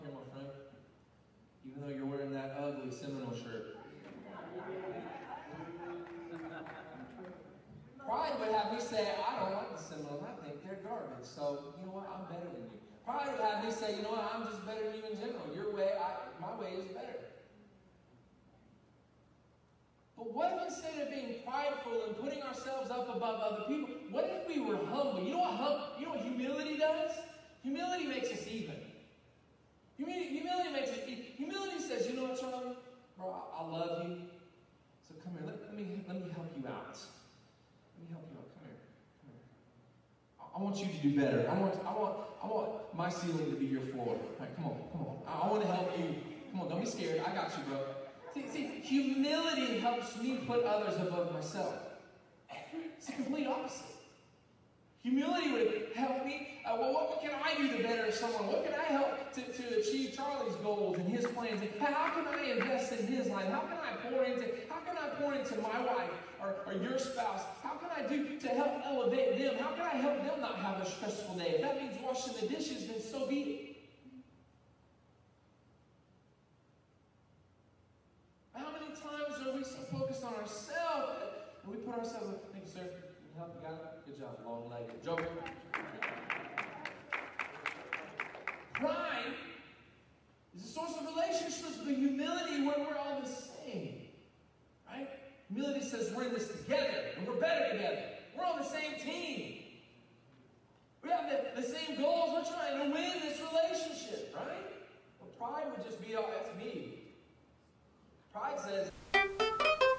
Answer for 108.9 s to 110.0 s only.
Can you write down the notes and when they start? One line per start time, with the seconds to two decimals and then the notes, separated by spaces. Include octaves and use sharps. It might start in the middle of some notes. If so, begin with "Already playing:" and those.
109.14 G4
109.40 A4
109.60 D5
109.65 D#5
109.81 C5